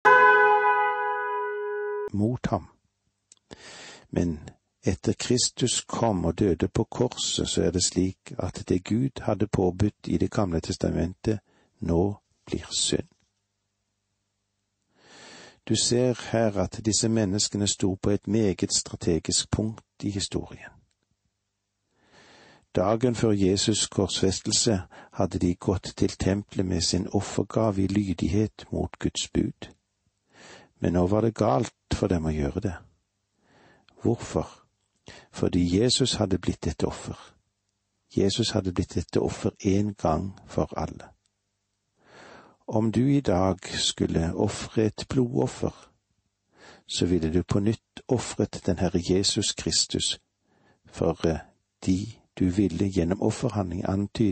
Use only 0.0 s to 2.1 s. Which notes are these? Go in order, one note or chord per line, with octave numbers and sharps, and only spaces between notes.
G#4 B4